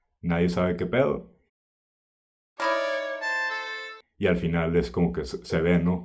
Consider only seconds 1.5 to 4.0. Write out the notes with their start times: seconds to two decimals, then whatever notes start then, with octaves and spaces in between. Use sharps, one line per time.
2.60 D#4 E4 A#4 C#5 D5
3.22 C5 A5
3.50 A4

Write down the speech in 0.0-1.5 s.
nadie sabe qué pedo